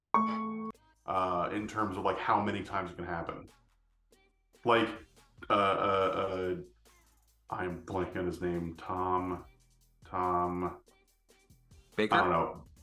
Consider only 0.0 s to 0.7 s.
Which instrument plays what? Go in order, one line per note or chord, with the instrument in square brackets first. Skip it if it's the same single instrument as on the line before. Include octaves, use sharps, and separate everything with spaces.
[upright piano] A3 C#6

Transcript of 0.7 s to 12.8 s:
uh, in terms of like how many times it can happen. Like, uh, uh, uh, I'm blanking on his name. Tom, Tom Baker. I don't know.